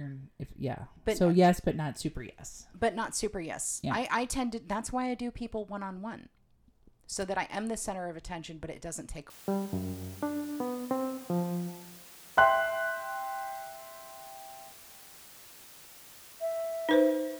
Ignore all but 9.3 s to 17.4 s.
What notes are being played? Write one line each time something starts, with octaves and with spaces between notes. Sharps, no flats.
G3
F#2
D4
B3
C4
F3
E5 G5 C6 F#6
E5
D#4 B4 C5